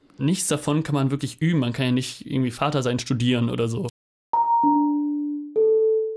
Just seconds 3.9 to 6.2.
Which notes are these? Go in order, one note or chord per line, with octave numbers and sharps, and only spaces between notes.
A#5
D4
A4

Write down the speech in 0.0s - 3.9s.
nichts davon kann man wirklich üben. Man kann ja nicht irgendwie Vater sein, studieren oder so.